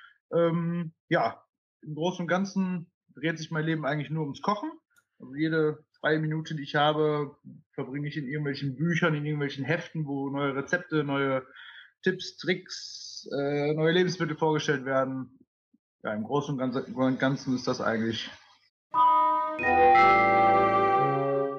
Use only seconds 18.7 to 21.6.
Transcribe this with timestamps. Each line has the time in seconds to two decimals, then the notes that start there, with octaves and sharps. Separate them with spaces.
18.94 D#4 B5 D#6
19.59 E2 B3 F4 B4 G5 A#6 D#7
19.95 A1 G3 G4 E6 B6 C7
20.98 C#3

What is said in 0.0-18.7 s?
Ähm, ja, im Großen und Ganzen dreht sich mein Leben eigentlich nur ums Kochen. Also jede freie Minute, die ich habe, verbringe ich in irgendwelchen Büchern, in irgendwelchen Heften, wo neue Rezepte, neue Tipps, Tricks, äh, neue Lebensmittel vorgestellt werden. Ja, im Großen und Ganzen- und Ganzen ist das eigentlich